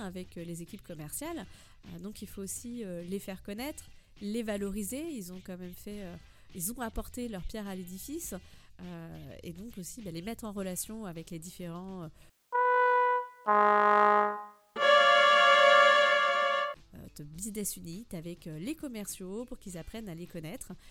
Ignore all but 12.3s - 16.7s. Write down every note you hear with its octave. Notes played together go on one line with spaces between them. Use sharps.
B4
G#3
C#5 D5 F5